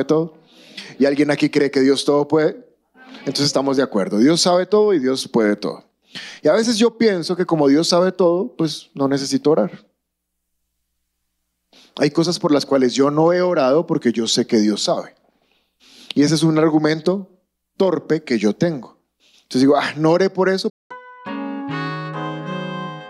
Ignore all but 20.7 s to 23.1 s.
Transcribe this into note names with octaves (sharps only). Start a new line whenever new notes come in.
B4
G#3 A#3 C#4 C#5 A#5 D6
D#3 F#4 G#4
G#3 B3 D#4 C5
F#3 C5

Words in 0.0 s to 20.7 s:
todo? ¿Y alguien aquí cree que Dios todo puede? Entonces estamos de acuerdo. Dios sabe todo y Dios puede todo. Y a veces yo pienso que como Dios sabe todo, pues no necesito orar. Hay cosas por las cuales yo no he orado porque yo sé que Dios sabe. Y ese es un argumento torpe que yo tengo. Entonces digo, ah, no oré por eso,